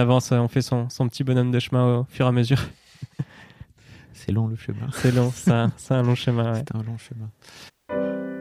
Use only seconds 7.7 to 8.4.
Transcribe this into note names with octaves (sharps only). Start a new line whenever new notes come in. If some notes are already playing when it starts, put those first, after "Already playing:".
E3 G3 C4 B4 D5